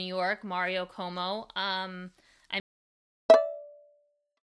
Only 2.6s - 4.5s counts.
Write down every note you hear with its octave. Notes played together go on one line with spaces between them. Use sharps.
D5 E5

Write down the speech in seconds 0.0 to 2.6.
York, Mario Cuomo. Um, I